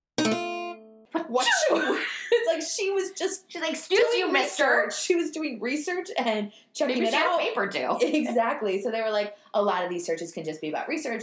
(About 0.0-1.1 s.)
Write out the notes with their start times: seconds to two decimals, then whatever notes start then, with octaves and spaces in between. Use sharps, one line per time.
0.18 D#4
0.25 A3
0.31 F4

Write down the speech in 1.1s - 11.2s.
Like, what? it's like she was just She's like, excuse you, mister. She was doing research and checking Maybe it out. paper due. Exactly. So they were like, a lot of these searches can just be about research.